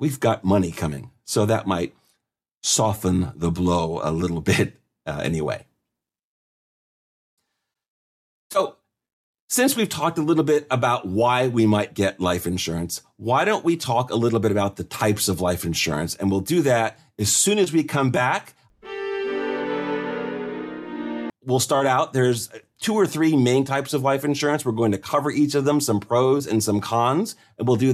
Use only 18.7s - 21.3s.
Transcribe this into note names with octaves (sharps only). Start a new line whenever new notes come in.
G4 A4
D3 F#3 B3 D4
A4 B4
G#4 A#4
D#4 F4
F3 A#3 D4 D#4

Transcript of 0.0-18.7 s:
We've got money coming. So that might soften the blow a little bit uh, anyway. So since we've talked a little bit about why we might get life insurance, why don't we talk a little bit about the types of life insurance? And we'll do that as soon as we come back.